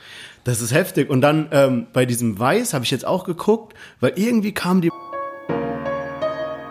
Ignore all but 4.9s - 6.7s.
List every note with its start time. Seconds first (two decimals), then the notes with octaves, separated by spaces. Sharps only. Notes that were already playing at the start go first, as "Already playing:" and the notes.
Already playing: C#6
5.13 C#5
5.49 D#2 C#3 A#3 C#4 A#4
5.85 C#5
6.22 D#5